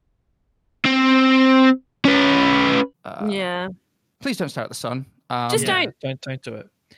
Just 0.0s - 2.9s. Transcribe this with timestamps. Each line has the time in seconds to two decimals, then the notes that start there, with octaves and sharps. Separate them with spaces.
0.86 C4
2.05 C#4 B4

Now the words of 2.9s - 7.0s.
Uh, yeah. Please don't stare at the sun. Um, Just don't. don't don't do it.